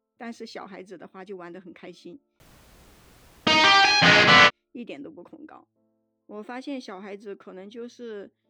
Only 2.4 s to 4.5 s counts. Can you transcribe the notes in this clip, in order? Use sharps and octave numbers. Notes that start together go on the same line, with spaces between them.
D#4
G4
G#5
F2 G#3
D3 B3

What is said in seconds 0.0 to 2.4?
但是小孩子的话就玩得很开心，